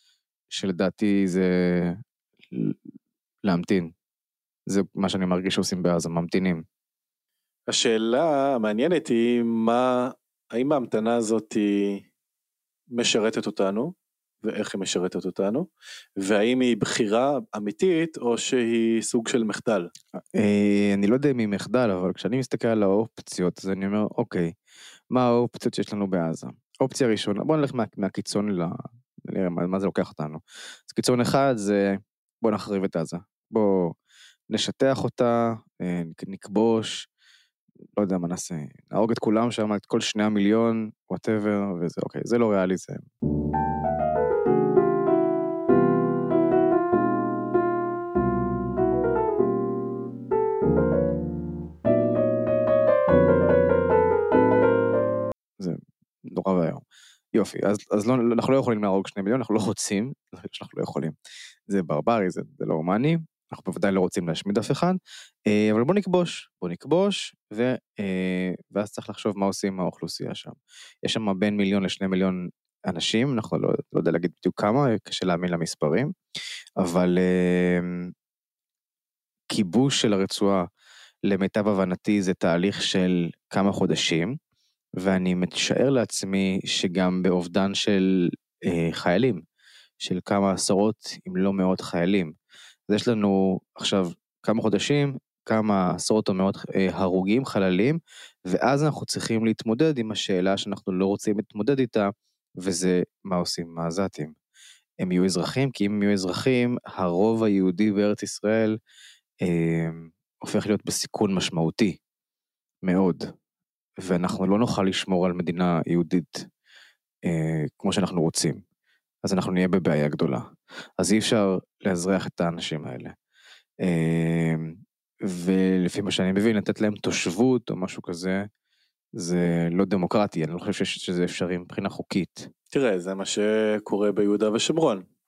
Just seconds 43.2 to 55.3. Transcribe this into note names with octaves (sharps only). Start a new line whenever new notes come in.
D#2 D3 F#3 A3 D4
G5 A5
E5 F#5
D#5 F5
A4 B4
G#4 A#4
C#3 E3 A3 D4 F#4 G#4
F4 G4
E4 F#4
C3 E3 G3 B3 F4 G4
E4 F#4
E4 F#4
F4
B2 G#3 C4 D#4 F4
F4
C2 B2 F#3 F4
E4 F#4
B4
A#4
A4
G#4
B2 G3 A#3 C#4 F4 G4
G4 A4
D#2 D3 F3 A#3 G#4 A#4
A#4 C5
B4 C#5
A#2 F#3 B3 D#4 D5 E5
C#5 D#5
C#5 D#5
C#5 D#5
C5 D5
F2 D3 F#3 B3 B4 C#5
A#4 C5
D5
B4 C#5
A#4 C5
A4 B4
G#4 A#4
A2 F#3 A3 C4 D#4 A4 B4
B4
A#4 C5
C5 D5